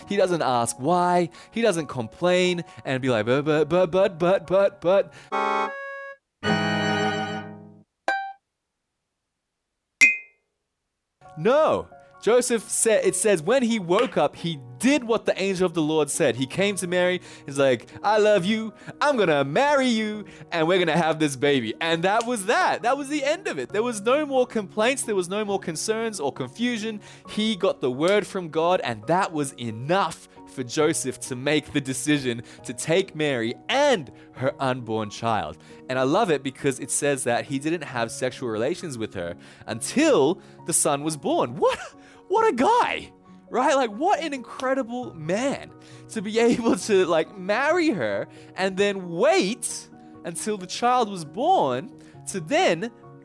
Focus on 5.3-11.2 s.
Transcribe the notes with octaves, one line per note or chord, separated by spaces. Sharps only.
G#3 C#4 G4 A4 C#6 D#6
C#5
G#2 E3 D#4 G#4 G5 F#6
G5
C7 D7 D#7